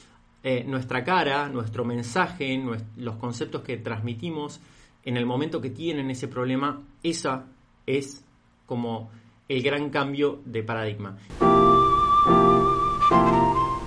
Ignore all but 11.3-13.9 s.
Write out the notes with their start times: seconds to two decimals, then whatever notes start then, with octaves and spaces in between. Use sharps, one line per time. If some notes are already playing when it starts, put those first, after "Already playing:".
11.41 C3 F3 A#3 E4 G4 D6
12.25 C3 F3 A#3 E4 G4
13.00 D6
13.11 C3 F3 A#3 E4 G4 C6
13.25 C6
13.32 A#5
13.54 C6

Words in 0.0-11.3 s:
eh, nuestra cara, nuestro mensaje, los conceptos que transmitimos en el momento que tienen ese problema, esa es como el gran cambio de paradigma.